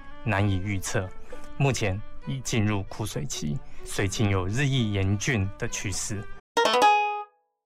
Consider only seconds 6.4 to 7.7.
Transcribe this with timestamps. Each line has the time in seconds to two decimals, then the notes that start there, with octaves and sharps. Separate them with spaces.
6.57 A#4
6.65 A3
6.73 B3
6.82 G#4